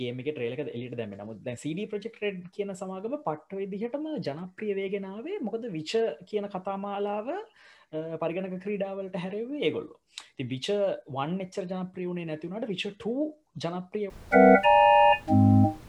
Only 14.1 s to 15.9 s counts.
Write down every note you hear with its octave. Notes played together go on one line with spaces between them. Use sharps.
G3 C4 A#4 B4 E5 F#5
D5 G#5 A#5
G#2 G#3 C4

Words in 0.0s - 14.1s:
ගේම එක ට්‍රේලක එලිට දැම නමුත් දැ CD ප්‍රජෙක්් රෙඩ් කියන සමාගම පට්ට විදිහටම ජනප්‍රිය වේගෙනාවේ. මොකද විච කියන කතාමාලාව පරිගණක ක්‍රීඩාවලට හැරවේ ඒගොල්ලු. ති විච වන් එච්චර ජනප්‍රියුණේ නැතිවුණට විච 2 ජනප්‍රිය